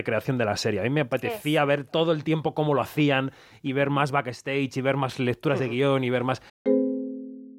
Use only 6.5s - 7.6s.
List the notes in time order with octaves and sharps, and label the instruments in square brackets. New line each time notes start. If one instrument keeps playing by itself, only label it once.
[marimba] A3 C4 G#4 B4 C5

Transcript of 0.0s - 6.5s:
creación de la serie. A mí me apetecía ver todo el tiempo cómo lo hacían y ver más backstage y ver más lecturas de guion y ver más...